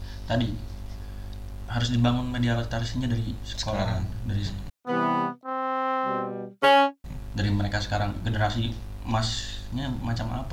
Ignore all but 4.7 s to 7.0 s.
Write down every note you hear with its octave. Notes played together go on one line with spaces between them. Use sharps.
C3 E3 G3 B3
C4
B2 G3
C#4